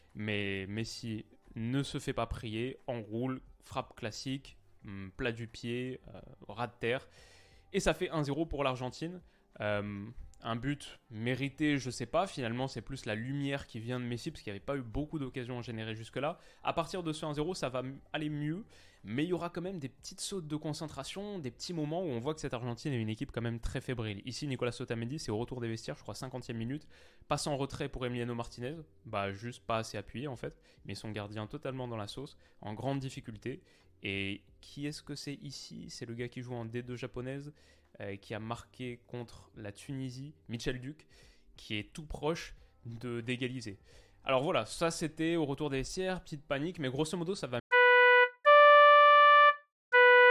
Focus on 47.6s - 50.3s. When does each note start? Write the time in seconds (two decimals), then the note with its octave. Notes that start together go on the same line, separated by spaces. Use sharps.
47.71 B4
48.45 D5
49.93 B4